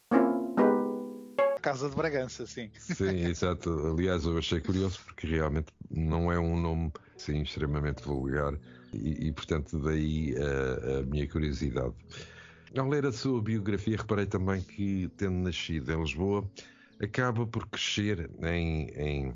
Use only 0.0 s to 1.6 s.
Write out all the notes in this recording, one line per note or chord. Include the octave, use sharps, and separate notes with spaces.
A#3 C4 C#4 E4 F4
G#3 B3 D#4 G4 B4
C#5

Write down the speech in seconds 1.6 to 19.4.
Casa de Bragança, sim. Sim, exato. Aliás, eu achei curioso porque realmente não é um nome sim, extremamente vulgar e, e portanto, daí a, a, minha curiosidade. Ao ler a sua biografia, reparei também que, tendo nascido em Lisboa, acaba por crescer em, em